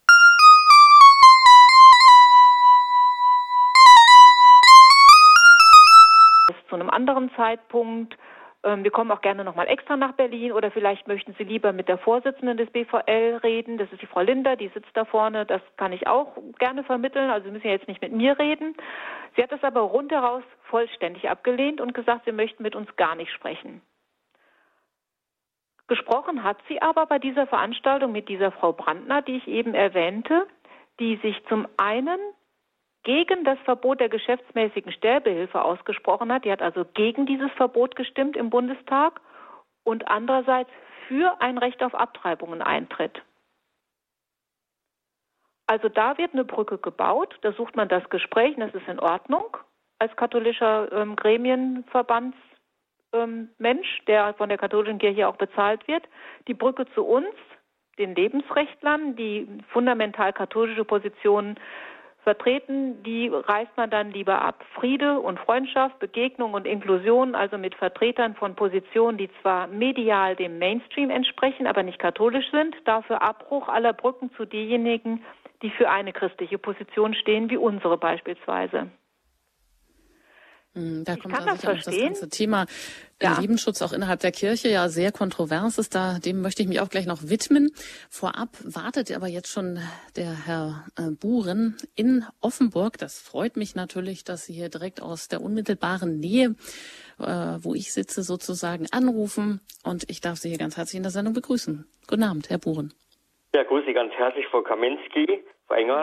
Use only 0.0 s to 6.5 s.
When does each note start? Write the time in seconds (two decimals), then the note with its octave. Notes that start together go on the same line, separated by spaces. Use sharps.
0.09 F6
0.39 D#6
0.70 D6
1.01 C#6
1.23 C6
1.46 B5
1.69 C6
1.93 B5
2.00 C6
2.08 B5
3.75 C6
3.86 B5
3.97 A#5
4.08 B5
4.63 B5
4.67 C6
4.90 C#6
5.09 D6
5.13 D#6
5.36 F6
5.60 E6
5.73 D#6
5.87 E6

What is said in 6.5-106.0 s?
es zu einem anderen Zeitpunkt. Ähm, wir kommen auch gerne nochmal extra nach Berlin oder vielleicht möchten Sie lieber mit der Vorsitzenden des BVL reden. Das ist die Frau Linder, die sitzt da vorne. Das kann ich auch gerne vermitteln. Also Sie müssen ja jetzt nicht mit mir reden. Sie hat es aber rundheraus vollständig abgelehnt und gesagt, sie möchten mit uns gar nicht sprechen. Gesprochen hat sie aber bei dieser Veranstaltung mit dieser Frau Brandner, die ich eben erwähnte, die sich zum einen gegen das Verbot der geschäftsmäßigen Sterbehilfe ausgesprochen hat. Die hat also gegen dieses Verbot gestimmt im Bundestag und andererseits für ein Recht auf Abtreibungen eintritt. Also da wird eine Brücke gebaut, da sucht man das Gespräch, und das ist in Ordnung als katholischer ähm, Gremienverbandsmensch, ähm, der von der katholischen Kirche auch bezahlt wird. Die Brücke zu uns, den Lebensrechtlern, die fundamental katholische Positionen vertreten, die reißt man dann lieber ab. Friede und Freundschaft, Begegnung und Inklusion, also mit Vertretern von Positionen, die zwar medial dem Mainstream entsprechen, aber nicht katholisch sind, dafür Abbruch aller Brücken zu denjenigen, die für eine christliche Position stehen, wie unsere beispielsweise. Hm, da kommt also das, das ganze Thema ja. Lebensschutz auch innerhalb der Kirche ja sehr kontrovers ist. Da, dem möchte ich mich auch gleich noch widmen. Vorab wartet aber jetzt schon der Herr äh, Buren in Offenburg. Das freut mich natürlich, dass Sie hier direkt aus der unmittelbaren Nähe, äh, wo ich sitze, sozusagen anrufen. Und ich darf Sie hier ganz herzlich in der Sendung begrüßen. Guten Abend, Herr Buren. Ja, grüße Sie ganz herzlich, Frau Kaminski, Frau Enger.